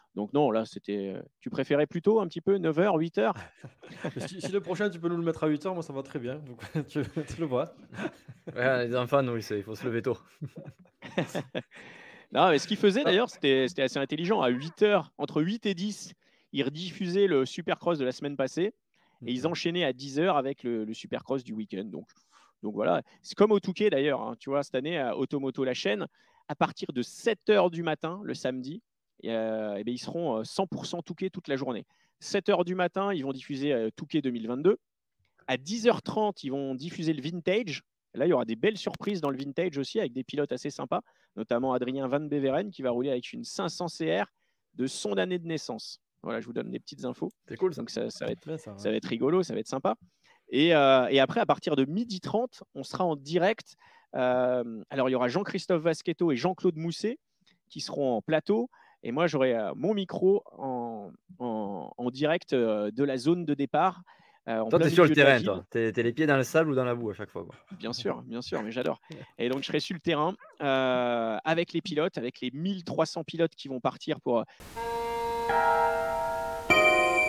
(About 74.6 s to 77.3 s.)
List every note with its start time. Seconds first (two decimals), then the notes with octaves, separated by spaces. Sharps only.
74.77 A#3
75.49 A#4 E5 G5 G#5
76.70 G#2 F4 F#4 C5 D#5 D7